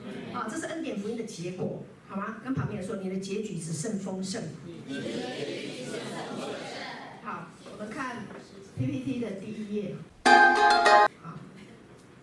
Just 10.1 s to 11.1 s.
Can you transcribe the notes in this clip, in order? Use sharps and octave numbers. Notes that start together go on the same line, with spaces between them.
F4 G#4 C5 G5
F4 G#4 C5
F5
F4 G#4 C5 D#5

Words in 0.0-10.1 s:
啊，这是恩典福音的结果，好吗？跟旁边人说，你的结局只剩丰盛。好，我们看 PPT 的第一页。